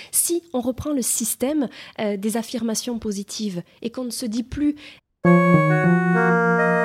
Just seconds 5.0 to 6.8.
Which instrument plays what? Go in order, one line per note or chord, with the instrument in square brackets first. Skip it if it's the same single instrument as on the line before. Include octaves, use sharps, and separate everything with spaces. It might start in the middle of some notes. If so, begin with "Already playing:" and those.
[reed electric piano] F3 [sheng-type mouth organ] C#5
[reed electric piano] D#3
[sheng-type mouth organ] F#4
[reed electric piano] F3
[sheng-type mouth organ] A#3
D#5